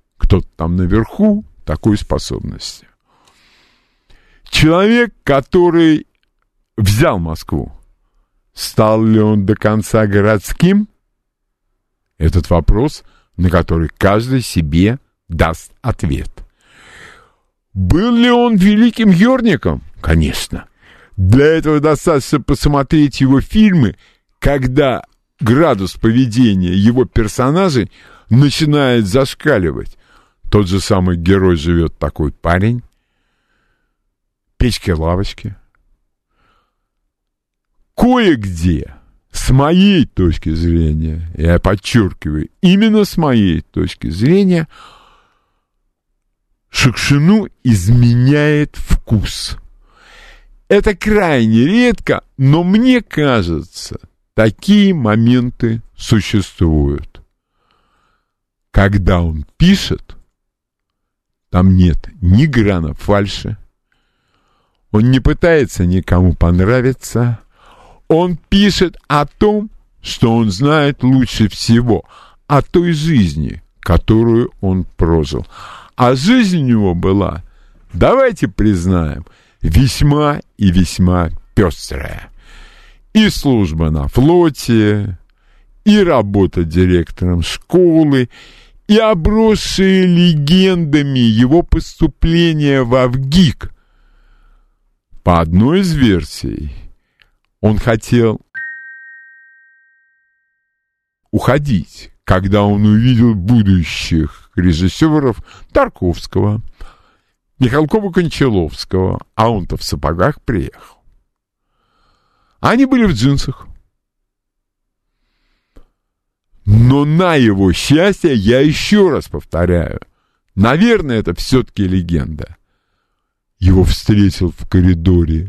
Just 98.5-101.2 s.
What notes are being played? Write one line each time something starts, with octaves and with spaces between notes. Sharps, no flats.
G6 A#6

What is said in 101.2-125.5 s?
уходить, когда он увидел будущих режиссеров Тарковского, Михалкова-Кончаловского, а он-то в сапогах приехал. Они были в джинсах. Но на его счастье, я еще раз повторяю, наверное, это все-таки легенда. Его встретил в коридоре